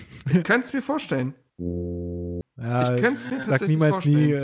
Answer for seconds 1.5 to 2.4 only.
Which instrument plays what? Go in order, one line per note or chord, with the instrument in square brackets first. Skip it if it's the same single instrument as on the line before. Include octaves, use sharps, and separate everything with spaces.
[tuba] F2